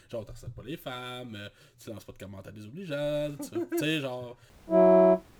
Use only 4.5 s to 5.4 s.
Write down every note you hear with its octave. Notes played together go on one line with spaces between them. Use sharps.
F#3 E4